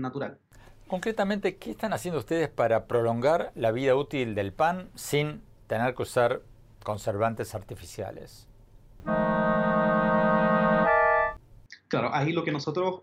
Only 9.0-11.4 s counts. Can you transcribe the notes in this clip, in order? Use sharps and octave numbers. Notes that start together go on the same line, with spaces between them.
D#3 F3 G#3 A3 D#4
A#4 D#5 E5 G#5 A5 D6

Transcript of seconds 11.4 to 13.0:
Claro, ahí lo que nosotros